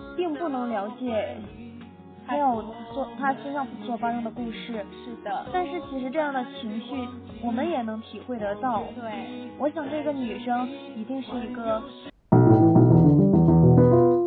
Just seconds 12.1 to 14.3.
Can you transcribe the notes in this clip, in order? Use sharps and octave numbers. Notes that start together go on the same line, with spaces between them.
B1
A2
E3
B1
E2
D3
G3
E2
E2
B2
B3
F4